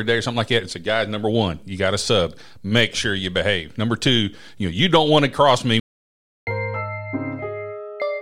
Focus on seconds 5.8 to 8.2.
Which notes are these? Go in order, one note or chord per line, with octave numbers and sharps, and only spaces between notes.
G#2 A#4 C5 C7
D#5 A5 E6
C#3 C4 D#4
G#4 D#5
D5 C7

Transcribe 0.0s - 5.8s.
a day or something like that it's a guide number one you got a sub make sure you behave number two you know you don't want to cross me